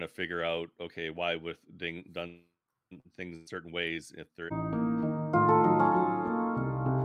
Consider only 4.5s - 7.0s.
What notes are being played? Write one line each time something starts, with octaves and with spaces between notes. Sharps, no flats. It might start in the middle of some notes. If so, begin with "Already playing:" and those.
Already playing: A1 D#4
A#3
D#3
A2 F4
A4
F#3 D#4
C#4
F#3
A#3
C2
C3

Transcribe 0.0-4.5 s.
to figure out, okay, why with ding, done things in certain ways if there